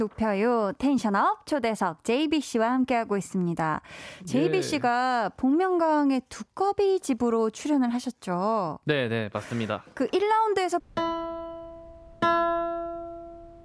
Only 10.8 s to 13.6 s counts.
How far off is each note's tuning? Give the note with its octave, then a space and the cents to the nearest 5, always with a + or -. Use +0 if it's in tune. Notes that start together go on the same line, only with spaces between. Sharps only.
E4 +15
E4 +45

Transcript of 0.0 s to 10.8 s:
높여요. 텐션업 초대석 JBC와 함께하고 있습니다. JBC가 복면가왕의 두꺼비 집으로 출연을 하셨죠. 네, 네, 맞습니다. 그 1라운드에서